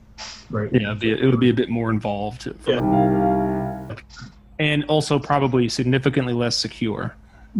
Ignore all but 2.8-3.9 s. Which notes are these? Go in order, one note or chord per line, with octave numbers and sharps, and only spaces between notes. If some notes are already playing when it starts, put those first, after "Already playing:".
Already playing: C2 C3 D#3 G3
F5
F5